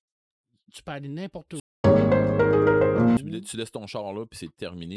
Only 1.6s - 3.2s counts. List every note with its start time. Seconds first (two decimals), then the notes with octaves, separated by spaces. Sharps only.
1.84 G#1 G#2 G3 A#3 C#5
2.12 C5
2.39 A#4
2.53 G#4
2.67 A#4
2.81 C5
2.95 A#2 F3 A#3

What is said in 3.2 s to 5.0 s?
Tu, tu laisses ton char là, puis c'est terminé.